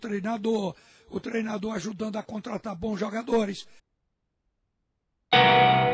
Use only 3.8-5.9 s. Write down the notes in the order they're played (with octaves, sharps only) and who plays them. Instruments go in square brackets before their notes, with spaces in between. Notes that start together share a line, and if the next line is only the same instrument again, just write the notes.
[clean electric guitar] C2 A#4 B4 F#5